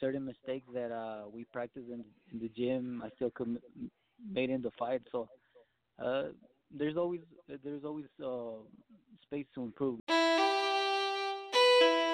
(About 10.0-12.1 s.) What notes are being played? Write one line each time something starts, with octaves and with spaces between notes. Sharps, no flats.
E4
G4
B4
E4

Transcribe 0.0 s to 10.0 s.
certain mistakes that uh we practice in, in the gym, I still commit, made in the fight. So uh there's always there's always uh space to improve.